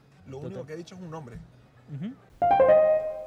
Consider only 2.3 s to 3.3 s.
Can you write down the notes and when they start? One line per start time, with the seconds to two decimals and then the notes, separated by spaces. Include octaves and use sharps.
2.42 F5
2.51 G5
2.60 C5
2.69 D#5